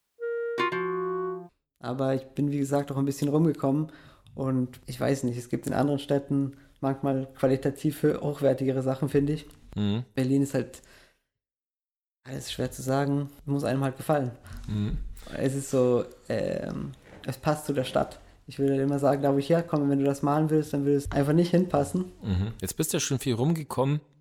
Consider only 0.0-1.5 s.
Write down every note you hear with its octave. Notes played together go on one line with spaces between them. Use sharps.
A#4
F4 F#4
F3 F#4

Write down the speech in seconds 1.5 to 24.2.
Aber ich bin, wie gesagt, auch ein bisschen rumgekommen und ich weiß nicht, es gibt in anderen Städten manchmal qualitativ hochwertigere Sachen, finde ich. Mhm. Berlin ist halt alles schwer zu sagen, muss einem halt gefallen. Mhm. Es ist so, ähm, es passt zu der Stadt. Ich würde immer sagen, da wo ich herkomme, wenn du das malen willst, dann würde es einfach nicht hinpassen. Mhm. Jetzt bist du ja schon viel rumgekommen.